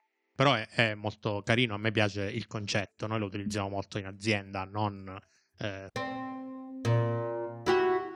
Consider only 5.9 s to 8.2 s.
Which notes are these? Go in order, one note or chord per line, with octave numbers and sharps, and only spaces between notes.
C4
A#2
E4 F#4 G4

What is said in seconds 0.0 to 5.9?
però è, è, molto carino, a me piace il concetto, noi lo utilizziamo molto in azienda, non eh,